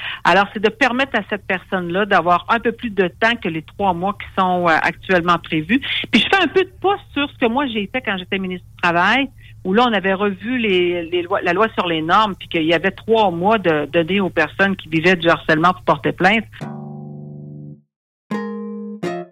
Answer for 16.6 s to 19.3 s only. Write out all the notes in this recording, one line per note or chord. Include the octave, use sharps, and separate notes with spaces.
D2 G2
G#3 A#4
F3 F4 C#5 D#5 E5